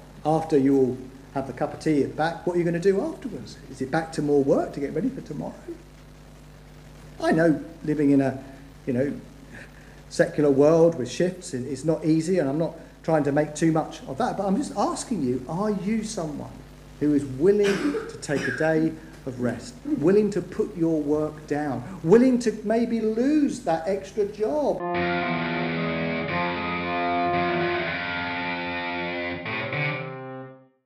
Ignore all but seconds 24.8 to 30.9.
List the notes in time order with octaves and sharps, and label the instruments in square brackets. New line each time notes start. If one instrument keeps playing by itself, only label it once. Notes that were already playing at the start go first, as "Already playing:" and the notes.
Already playing: [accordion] F3 F4
[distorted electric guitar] F2
E2
[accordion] G#3 G#4
[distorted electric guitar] F2 [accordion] F3 F4
[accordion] G#3 G#4
F3 F4
[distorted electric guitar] F2
E2
F2
E2
F2
[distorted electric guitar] A2 [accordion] C3 C4
[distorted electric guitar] D3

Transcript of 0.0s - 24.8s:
after you all have the cup of tea back, what are you going to do afterwards? Is it back to more work to get ready for tomorrow? I know living in a, you know, secular world with shifts is not easy, and I'm not trying to make too much of that, but I'm just asking you, are you someone who is willing to take a day of rest, willing to put your work down, willing to maybe lose that extra job